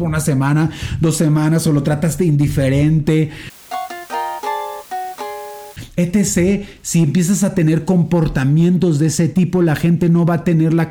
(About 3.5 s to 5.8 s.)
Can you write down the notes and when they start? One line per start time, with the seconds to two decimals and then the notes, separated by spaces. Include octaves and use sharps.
3.71 F5 F#5 C#6
3.90 F4
4.10 F4 A#4 D#5 G5
4.43 G#4 C5 D5 A5
4.91 F#4
5.18 G#4 D5 C6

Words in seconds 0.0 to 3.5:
por una semana, dos semanas o lo tratas de indiferente,